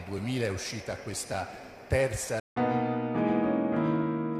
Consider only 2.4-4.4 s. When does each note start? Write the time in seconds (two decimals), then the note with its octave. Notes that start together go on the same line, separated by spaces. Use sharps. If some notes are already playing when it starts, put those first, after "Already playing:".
2.56 B2 A#3 B3 D#4
3.14 E3 G#3 A#3 D#4
3.29 B3
3.44 C#4
3.72 D#3 A#3 E4
4.00 D#4